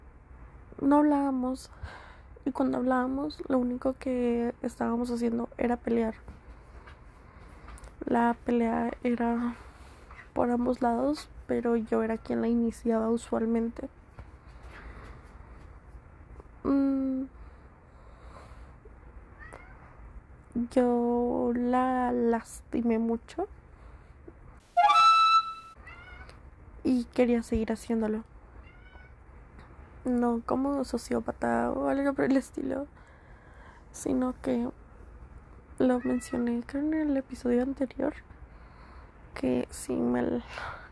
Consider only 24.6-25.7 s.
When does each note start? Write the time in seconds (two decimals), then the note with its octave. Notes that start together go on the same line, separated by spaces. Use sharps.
24.77 F5
24.82 G#5
24.88 D6
24.94 E6